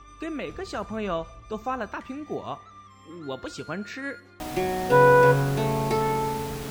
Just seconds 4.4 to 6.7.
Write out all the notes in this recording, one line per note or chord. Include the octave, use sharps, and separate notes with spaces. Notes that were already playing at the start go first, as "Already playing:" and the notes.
Already playing: B3 D#4
F#3
C#3 B4
C#3
A3
A4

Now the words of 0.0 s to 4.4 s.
给每个小朋友都发了大苹果，我不喜欢吃，